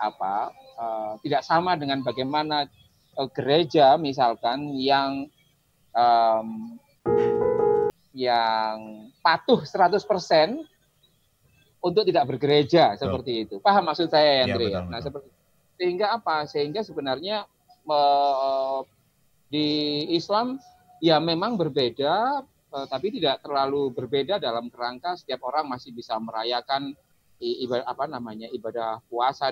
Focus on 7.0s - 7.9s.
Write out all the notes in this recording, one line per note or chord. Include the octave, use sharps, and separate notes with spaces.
B1 A#2 F3 G#4 A#4
A4 B4
G#4 A#4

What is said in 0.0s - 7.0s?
apa uh, tidak sama dengan bagaimana uh, gereja misalkan yang um,